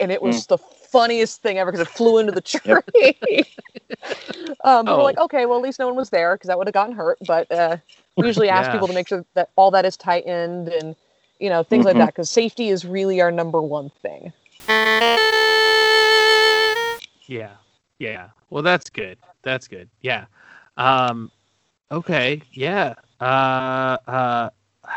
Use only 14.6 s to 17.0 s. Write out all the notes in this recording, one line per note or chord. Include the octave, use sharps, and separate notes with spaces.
A3
A3
A#3
A4
A4
A#4